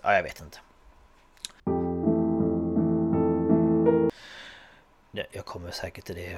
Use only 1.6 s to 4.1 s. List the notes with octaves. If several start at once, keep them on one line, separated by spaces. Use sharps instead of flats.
F2 G4
E3 A3
F2
E3 A3
F2 A4
E3 A3
A#4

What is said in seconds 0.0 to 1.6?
Ja, jag vet inte.